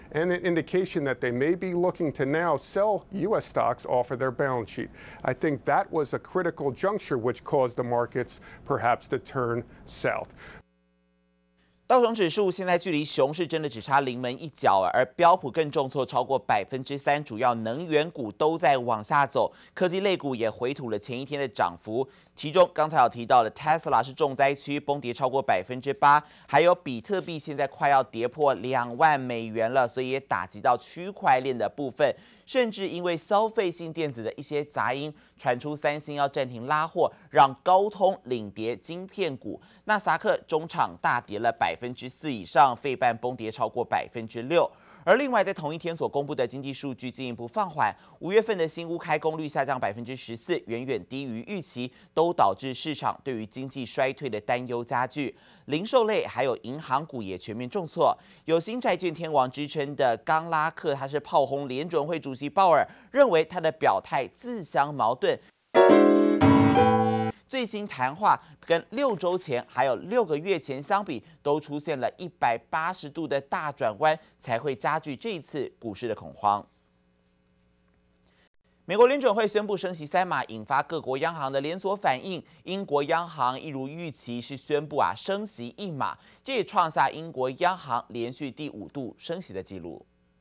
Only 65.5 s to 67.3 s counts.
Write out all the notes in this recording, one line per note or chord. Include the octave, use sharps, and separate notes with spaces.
F#4 A#4 C#5 D5 E5
G#3 D4 E4 F#4 C5
G#1 C#2 F#2 A2
A2 B4 G5